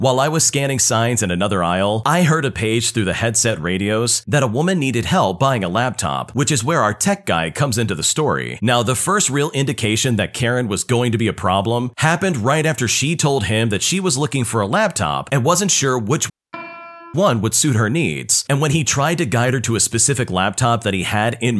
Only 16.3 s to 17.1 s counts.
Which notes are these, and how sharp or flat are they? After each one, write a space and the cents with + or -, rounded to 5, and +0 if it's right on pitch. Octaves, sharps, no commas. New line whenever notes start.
E4 +45